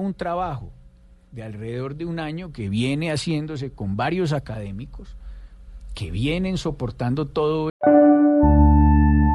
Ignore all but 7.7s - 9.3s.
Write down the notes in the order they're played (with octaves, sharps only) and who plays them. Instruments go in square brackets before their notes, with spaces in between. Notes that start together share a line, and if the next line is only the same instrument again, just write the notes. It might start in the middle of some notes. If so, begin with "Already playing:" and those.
[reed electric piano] D4 F#5 [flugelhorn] D5
[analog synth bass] D2 [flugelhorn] A5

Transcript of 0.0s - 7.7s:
un trabajo de alrededor de un año que viene haciéndose con varios académicos que vienen soportando todo